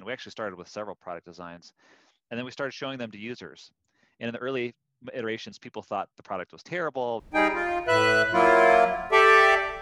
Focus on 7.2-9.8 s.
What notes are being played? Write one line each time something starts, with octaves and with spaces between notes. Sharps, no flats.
G3 D#4 G#4 G5
F4
A2 B4 E5 F#6
F#3 A#3 E4 F4
G4 A4 D5 E5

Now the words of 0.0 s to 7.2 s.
We actually started with several product designs, and then we started showing them to users. And in the early iterations, people thought the product was terrible.